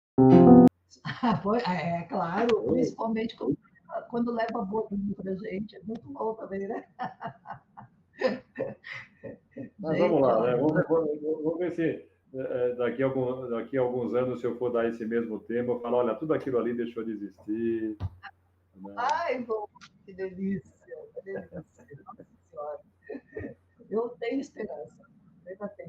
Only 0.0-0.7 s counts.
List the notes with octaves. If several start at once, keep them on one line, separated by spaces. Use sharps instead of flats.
C3
F3
B3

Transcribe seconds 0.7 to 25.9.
é, claro, principalmente quando, quando leva bolinho para gente. É muito bom também, né? Mas vamos lá, né? vamos, ver, vamos, ver se é, daqui a, algum, daqui a alguns anos, se eu for dar esse mesmo tema, eu falo, olha, tudo aquilo ali deixou de existir. Né? Ai, bom, que delícia, que delícia. Nossa Senhora. Eu tenho esperança. Eu ainda tenho